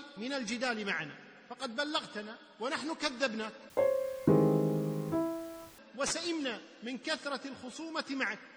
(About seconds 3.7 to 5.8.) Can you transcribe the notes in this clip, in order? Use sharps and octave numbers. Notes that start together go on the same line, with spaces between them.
C5 C#5
D#3 E3 G3 G#3 C4
E4